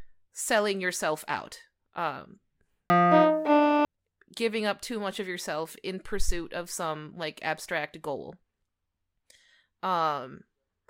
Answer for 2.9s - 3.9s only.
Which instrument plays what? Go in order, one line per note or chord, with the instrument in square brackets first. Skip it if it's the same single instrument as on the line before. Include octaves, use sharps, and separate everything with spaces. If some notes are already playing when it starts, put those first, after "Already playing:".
Already playing: [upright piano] F3
[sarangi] D#4
D4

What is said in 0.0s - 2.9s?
selling yourself out um